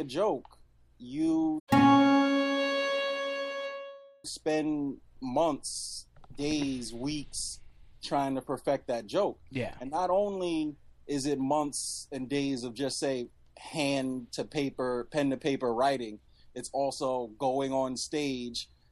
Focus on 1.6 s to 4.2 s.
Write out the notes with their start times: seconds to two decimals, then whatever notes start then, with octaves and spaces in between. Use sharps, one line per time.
1.72 C#4 C#5